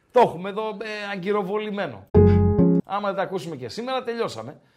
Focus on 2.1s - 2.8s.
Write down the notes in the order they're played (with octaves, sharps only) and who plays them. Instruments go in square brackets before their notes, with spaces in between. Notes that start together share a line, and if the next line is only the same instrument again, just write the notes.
[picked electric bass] F#1 F#2 F3 [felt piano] G#3 G#4
[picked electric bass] F3 [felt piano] C#4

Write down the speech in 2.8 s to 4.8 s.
Άμα δεν τα ακούσουμε και σήμερα, τελειώσαμε.